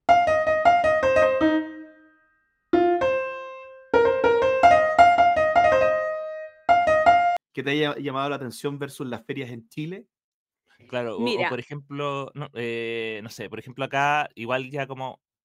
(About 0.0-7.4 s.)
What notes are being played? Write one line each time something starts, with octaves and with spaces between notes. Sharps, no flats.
F5
D#5
D#5
F5
D#5
C5
D#5
C5
D#4
F4
C5
A#4
C5
A#4
C5
F5
D#5
F5
F5
D#5
F5
D#5
C5
D#5
F5
D#5
F5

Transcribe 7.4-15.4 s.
que te haya llamado la atención versus las ferias en Chile. Claro, o- por ejemplo, no, eh, no sé, por ejemplo acá igual ya como